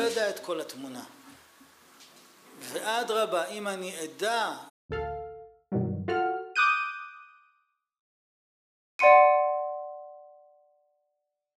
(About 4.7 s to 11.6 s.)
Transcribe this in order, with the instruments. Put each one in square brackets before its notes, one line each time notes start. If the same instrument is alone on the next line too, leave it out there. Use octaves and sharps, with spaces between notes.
[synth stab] A1 D2 A4 F5
G2 B2 D#3 E3 F#3 G3
F4 F#4 A4 F#5 F6
[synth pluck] D6 D#6 F#6 G6 D#7
[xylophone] D5 F#5 C6 C#7 D#7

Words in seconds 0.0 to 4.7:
יודע את כל התמונה. ואדרבה, אם אני אדע